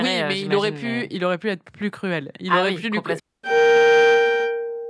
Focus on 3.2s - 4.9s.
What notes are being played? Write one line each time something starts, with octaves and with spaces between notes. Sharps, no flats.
A#4 G5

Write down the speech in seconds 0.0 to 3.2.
oui, euh, mais il aurait pu, mais il aurait pu être plus cruel. Il Ah aurait oui, pu lui